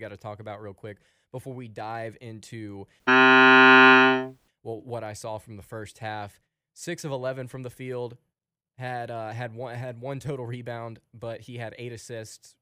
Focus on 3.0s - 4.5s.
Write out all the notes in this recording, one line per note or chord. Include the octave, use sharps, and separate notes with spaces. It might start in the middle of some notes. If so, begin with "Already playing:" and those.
C3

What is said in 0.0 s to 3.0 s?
got to talk about real quick before we dive into